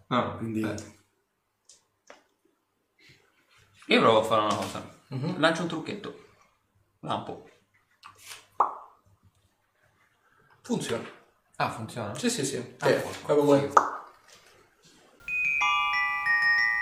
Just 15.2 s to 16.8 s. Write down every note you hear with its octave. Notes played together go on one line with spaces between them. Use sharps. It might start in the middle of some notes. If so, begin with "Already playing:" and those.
Already playing: F6
D#7
D7
G#5 B5 D6 C7
B6
A#6
A#6
B6